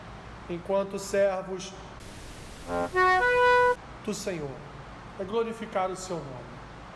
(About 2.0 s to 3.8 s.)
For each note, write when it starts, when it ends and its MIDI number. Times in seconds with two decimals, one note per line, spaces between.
2.63 2.85 41
2.95 3.19 66
3.20 3.71 71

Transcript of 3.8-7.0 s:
do Senhor? É glorificar o seu nome,